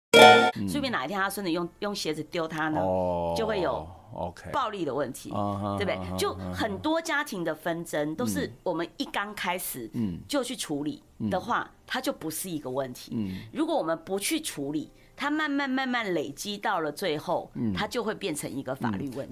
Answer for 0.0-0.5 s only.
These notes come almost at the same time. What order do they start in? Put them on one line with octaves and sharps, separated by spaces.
A#4 D#5 A5 F#5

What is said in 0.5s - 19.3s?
说不定哪一天他孙子用用鞋子丢他呢，就会有 OK 暴力的问题，对不对？就很多家庭的纷争都是我们一刚开始就去处理的话，它就不是一个问题。如果我们不去处理。它慢慢慢慢累积到了最后，它就会变成一个法律问题。